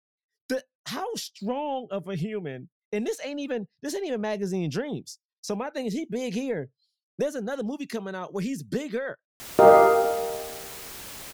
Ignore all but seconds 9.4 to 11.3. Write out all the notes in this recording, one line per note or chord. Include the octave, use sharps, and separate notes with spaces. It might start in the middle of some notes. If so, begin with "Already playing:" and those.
G4 A#4 D#5 F5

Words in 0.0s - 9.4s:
the how strong of a human. And this ain't even this ain't even magazine dreams. So my thing is he big here. There's another movie coming out where he's bigger.